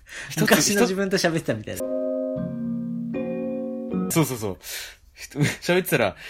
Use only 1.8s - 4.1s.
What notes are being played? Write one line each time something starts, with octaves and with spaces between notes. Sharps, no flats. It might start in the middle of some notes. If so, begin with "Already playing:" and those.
Already playing: C4 F#4 C5 D#5
C#3 F3 A#3
A#3 C#4 F#4 C5
F#3 C#4 F#4 A#4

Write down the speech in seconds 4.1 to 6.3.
そうそうそう。喋ってたら、